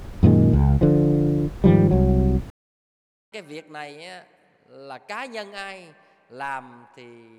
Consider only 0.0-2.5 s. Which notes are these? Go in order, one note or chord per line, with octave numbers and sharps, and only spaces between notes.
F#2 A#2 D#3 G#3
C#2
D3 F3
G#2 D#3 F3 G3
C2 F#3